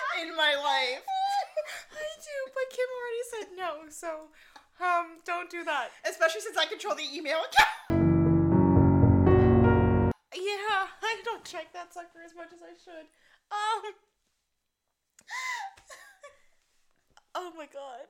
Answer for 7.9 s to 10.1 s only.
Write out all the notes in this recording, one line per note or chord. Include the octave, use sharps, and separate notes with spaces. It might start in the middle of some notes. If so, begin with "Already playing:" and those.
Already playing: F#1 E4
E3
E3
F#2
F#1
F#1
A#1 F#4
A#2
A#4
F#3